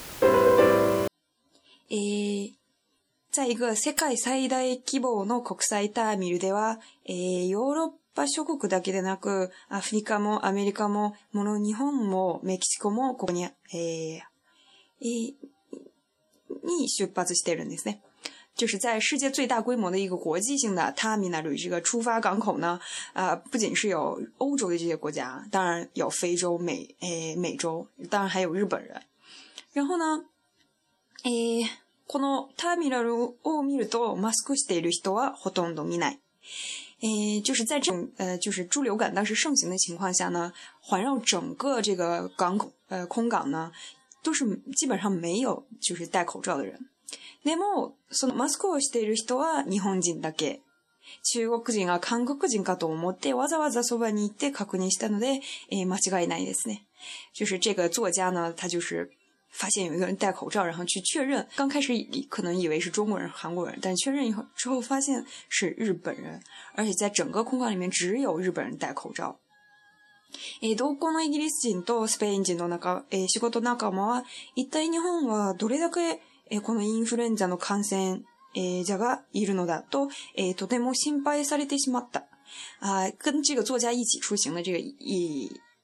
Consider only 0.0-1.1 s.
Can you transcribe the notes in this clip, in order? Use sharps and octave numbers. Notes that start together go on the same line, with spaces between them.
A2 G3 C4 C5
B4
C5
A2 G3 C4 D5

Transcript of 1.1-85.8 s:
诶。在一个世界最大規模の国際ターミルでは、えヨーロッパ諸国だけでなく、アフリカもアメリカも、もの日本もメキシコもここに、ええに出発してるんですね。就是在世界最大规模的一个国际性的 Terminal 这个出发港口呢，啊，不仅是有欧洲的这些国家，当然有非洲、美诶美洲，当然还有日本人。然后呢，诶，この Terminal を見るとマスクしている人はほとんどない。诶，就是在这种呃，就是猪流感当时盛行的情况下呢，环绕整个这个港口呃空港呢，都是基本上没有就是戴口罩的人。でも、そのマスクをしている人は日本人だけ。中国人が韓国人かと思ってわざわざそばに行って確認したので、えー、間違いないですね。就是这个作家呢，他就是发现有一个人戴口罩，然后去确认。刚开始可能以为是中国人、韩国人，但确认以后之后发现是日本人，而且在整个空港里面只有日本人戴口罩。えー、同行のイギリス人とスペイン人の中、えー、仕事仲間は、一体日本はどれだけえー、このインフルエンザの感染、え者がいるのだと、えとても心配されてしまった。啊、跟这个作家一起出行的这个一